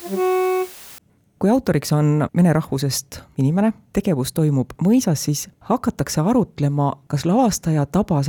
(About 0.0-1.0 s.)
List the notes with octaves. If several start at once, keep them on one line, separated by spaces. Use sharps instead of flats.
F4
G3
F#4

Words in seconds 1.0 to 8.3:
kui autoriks on vene rahvusest inimene, tegevus toimub mõisas, siis hakatakse arutlema, kas lavastaja tabas